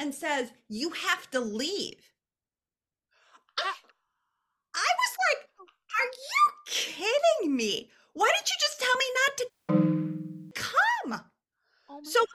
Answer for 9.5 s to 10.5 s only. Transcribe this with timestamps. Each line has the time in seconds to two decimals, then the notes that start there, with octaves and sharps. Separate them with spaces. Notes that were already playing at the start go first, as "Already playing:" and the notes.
9.69 D#3 F3 G3 D#4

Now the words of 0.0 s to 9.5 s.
and says, You have to leave. I, ah. I was like, Are you kidding me? Why didn't you just tell me not to